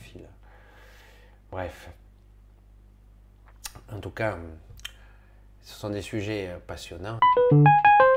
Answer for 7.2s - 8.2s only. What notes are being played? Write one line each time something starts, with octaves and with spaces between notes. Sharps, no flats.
B5
B4
D3
G#5
G#5
C5